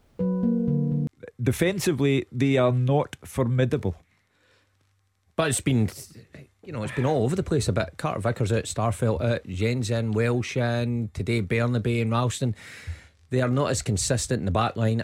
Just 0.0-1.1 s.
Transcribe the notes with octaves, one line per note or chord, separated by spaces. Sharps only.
F#3 B4
A#3
D3
D3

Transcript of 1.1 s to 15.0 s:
Defensively, they are not formidable. But it's been, you know, it's been all over the place a bit. Carter Vickers out, Starfelt out, Jenz in, Welsh in, today Bernabei and Ralston. They are not as consistent in the back line.